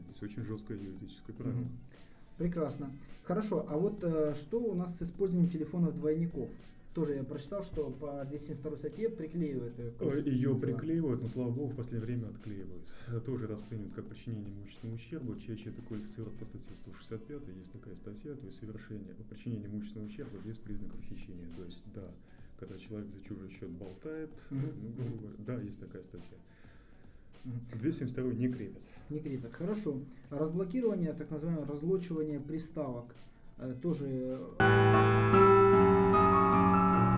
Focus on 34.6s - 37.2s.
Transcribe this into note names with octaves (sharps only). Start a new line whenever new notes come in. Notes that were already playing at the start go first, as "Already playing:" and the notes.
Already playing: A2 E3 G3 F#6
A2
G3 E6
F#2
F#2 D#6
C#6
F#2 D6
E6
A#2 E6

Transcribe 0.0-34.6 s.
Здесь очень жесткое юридическое правило. Мгм. Прекрасно. Хорошо, а вот э, что у нас с использованием телефонов двойников? Тоже я прочитал, что по 272 статье приклеивают ее. к- Ее да. приклеивают, но, слава богу, в последнее время отклеивают. Это тоже расценивают как причинение имущественного ущерба. Чаще это квалифицируют по статье 165, есть такая статья, то есть совершение, причинение имущественного ущерба без признаков хищения. То есть, да, когда человек за чужой счет болтает, ну, грубо говоря, да, есть такая статья. Мгм. 272 не крепят. Не крепят. Хорошо. Разблокирование, так называемое разлочивание приставок. Э, Тоже э,